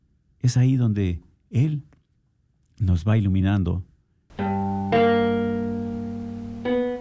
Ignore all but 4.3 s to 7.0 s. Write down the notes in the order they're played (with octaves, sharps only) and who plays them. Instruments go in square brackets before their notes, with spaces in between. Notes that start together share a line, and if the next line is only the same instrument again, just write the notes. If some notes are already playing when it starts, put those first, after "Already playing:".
[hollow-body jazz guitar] G2
[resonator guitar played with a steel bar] A#3
[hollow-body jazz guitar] B3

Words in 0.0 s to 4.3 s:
es ahí donde Él nos va iluminando